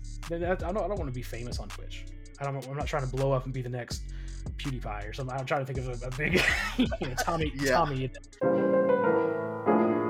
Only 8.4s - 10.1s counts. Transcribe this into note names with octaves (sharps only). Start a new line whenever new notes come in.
C#3 E3 G3 A#3 C5
C5
C5
B4
A2 E3 A3 A#4
A2 F3 A#3 D4 G#4